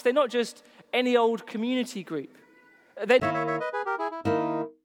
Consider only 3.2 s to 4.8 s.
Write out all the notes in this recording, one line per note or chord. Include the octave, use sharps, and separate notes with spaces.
D#3 A#3 E4 C#5 E5
C#5 E5
C#5 E5
B4 D#5
G#4 B4
G4 A#4
E4 G#4
E4
D#3 A#3 D#4 E4